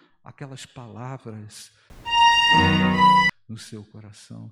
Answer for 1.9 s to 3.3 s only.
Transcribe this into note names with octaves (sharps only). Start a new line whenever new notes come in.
A#5
F#2 D#3 F#3 B3
B5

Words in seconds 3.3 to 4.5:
no seu coração.